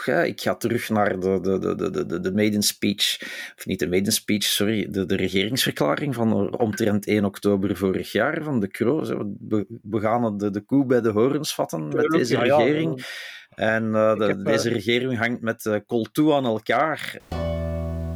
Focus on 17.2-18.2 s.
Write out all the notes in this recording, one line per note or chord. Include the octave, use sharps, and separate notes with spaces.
E2 F#4 D5